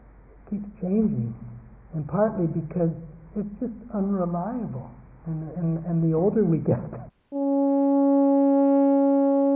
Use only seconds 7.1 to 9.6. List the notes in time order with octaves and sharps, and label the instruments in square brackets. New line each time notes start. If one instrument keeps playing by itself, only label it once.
[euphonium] C#4